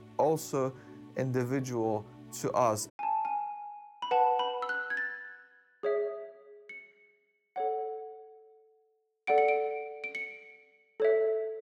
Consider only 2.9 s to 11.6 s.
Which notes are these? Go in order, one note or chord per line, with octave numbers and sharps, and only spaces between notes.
G#5
A5
G#5
B5
B4 F#5 A5
B5
E6
F#6
G#6
A6
G#4 C#5 E5
C#7
A4 C#5 F#5
A4 D5 F#5 D7
C#7
D7
D7
C#7
A4 C#5 E5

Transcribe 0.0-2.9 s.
also individual to us.